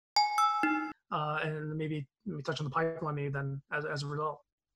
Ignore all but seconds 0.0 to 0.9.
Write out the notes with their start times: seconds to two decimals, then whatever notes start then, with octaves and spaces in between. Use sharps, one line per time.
0.16 G#5
0.38 E6
0.63 D#4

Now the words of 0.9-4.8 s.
uh, and maybe maybe touch on the pipeline maybe then as as a result.